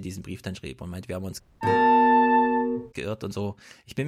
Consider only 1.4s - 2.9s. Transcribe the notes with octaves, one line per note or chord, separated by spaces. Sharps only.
B2 A#4 A5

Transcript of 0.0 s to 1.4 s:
diesen Brief dann schrieb und meint, wir haben uns